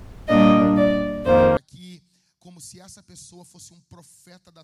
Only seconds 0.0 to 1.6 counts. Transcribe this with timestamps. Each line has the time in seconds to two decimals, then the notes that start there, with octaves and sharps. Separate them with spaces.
0.28 A#2 G3 A#3 D4 D#5
0.76 D5
1.25 F2 D#3 A#3 C5